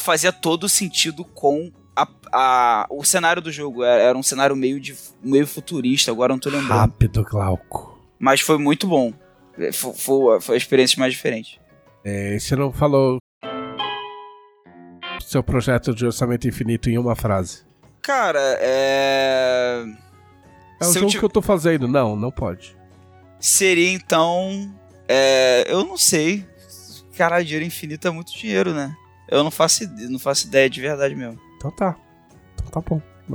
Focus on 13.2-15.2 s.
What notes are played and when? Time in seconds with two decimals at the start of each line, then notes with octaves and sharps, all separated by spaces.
13.43 C2 A2 C4 A4 E5
13.79 G#4 G#5 B5 C6
14.66 F2
15.03 F#3 C4 F4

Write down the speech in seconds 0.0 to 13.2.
fazia todo sentido com a, a, o cenário do jogo. Era, era, um cenário meio, de, meio futurista, agora eu não tô lembrando. Rápido, Glauco. Mas foi muito bom. Foi, foi, foi a experiência mais diferente. É, você não falou